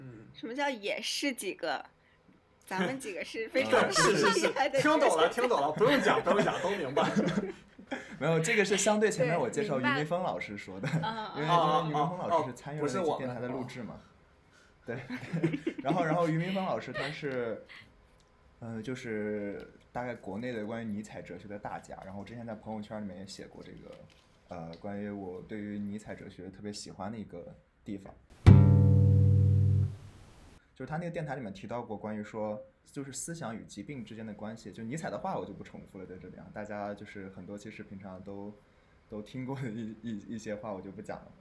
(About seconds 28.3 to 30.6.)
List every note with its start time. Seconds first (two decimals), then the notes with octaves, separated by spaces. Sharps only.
28.46 G2 C#3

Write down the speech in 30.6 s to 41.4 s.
就是他那个电台里面提到过关于说，就是思想与疾病之间的关系。就尼采的话我就不重复了，在这里啊，大家就是很多其实平常都都听过的一 一一些话，我就不讲了。